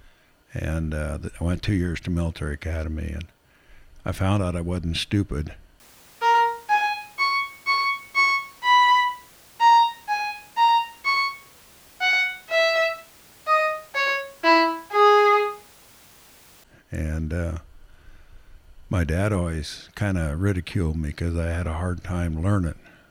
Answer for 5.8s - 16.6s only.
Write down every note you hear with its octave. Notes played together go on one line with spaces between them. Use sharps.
A#4
G#5
C#6
C#6
C#6
B5
A#5
G#5
A#5
C#6
F#5
E5
D#5
C#5
E4
G#4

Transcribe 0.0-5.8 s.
and uh, I went two years to military academy, and I found out I wasn't stupid,